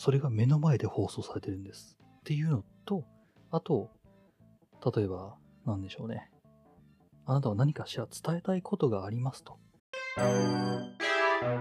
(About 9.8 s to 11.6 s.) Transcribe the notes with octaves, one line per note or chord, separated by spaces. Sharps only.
C5
G2 B2 G6
E4 G4 G#4 D5 E5
B2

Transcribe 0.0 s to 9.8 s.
それが目の前で放送されてるんです。っていうのと、あと、例えば、なんでしょうね。あなたは何かしら伝えたいことがありますと。